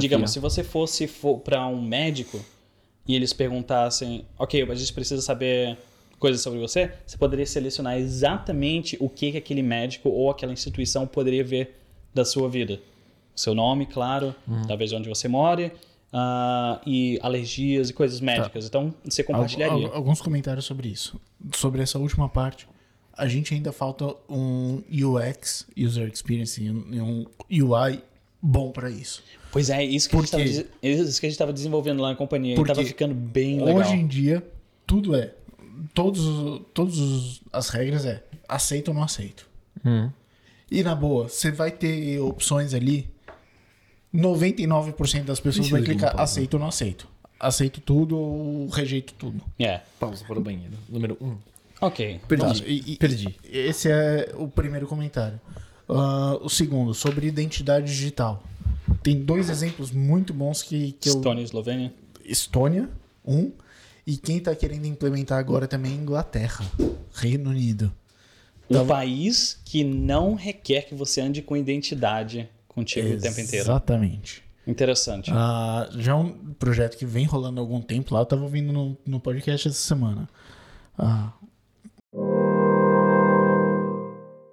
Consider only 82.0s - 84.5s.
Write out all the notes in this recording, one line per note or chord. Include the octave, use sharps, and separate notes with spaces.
A#2 D#3 G3 A#3 B4 C5